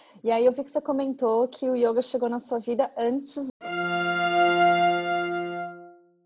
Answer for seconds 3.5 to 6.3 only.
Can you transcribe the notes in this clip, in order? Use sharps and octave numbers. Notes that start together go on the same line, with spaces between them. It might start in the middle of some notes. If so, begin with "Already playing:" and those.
F3 F5